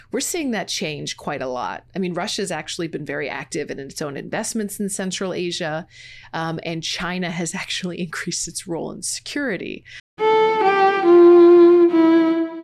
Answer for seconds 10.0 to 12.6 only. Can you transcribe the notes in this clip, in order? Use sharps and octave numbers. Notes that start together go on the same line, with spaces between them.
A4
G4
F4
E4